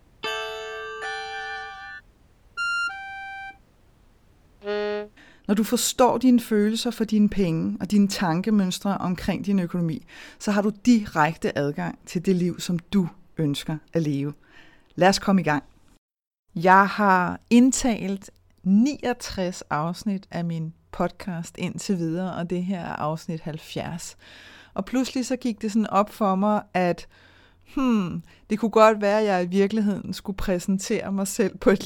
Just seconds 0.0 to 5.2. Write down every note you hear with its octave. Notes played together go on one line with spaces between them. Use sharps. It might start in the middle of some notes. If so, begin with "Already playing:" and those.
A4 E5 F#5 D6 G6 F#7
G5 F#6 A6
F6
G5
G#3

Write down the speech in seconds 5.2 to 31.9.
Når du forstår dine følelser for dine penge og dine tankemønstre omkring din økonomi, så har du direkte adgang til det liv, som du ønsker at leve. Lad os komme i gang. Jeg har indtalt 69 afsnit af min podcast indtil videre, og det her er afsnit 70. Og pludselig så gik det sådan op for mig, at hmm, det kunne godt være, at jeg i virkeligheden skulle præsentere mig selv på et